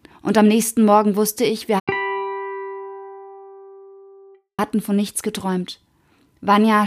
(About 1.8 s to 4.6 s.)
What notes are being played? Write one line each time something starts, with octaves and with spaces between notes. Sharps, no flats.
G4 B5